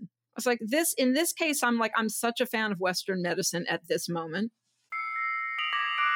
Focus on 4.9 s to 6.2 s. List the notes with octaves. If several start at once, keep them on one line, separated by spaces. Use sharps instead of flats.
E6 C7 C#7
A#6
D#6 B6 D7 F7 F#7
D6 G#6 A#6 C7 F#7
D6 D#6 F#6 D7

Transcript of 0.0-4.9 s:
I was like, this, in this case, I'm like, I'm such a fan of Western medicine at this moment.